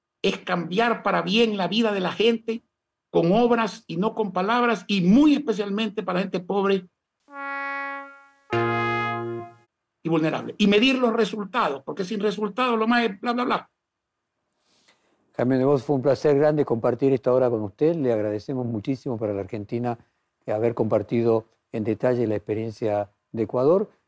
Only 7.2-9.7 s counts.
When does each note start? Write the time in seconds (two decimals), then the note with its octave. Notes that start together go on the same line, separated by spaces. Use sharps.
7.31 C#4
8.53 A#2 F4 G#4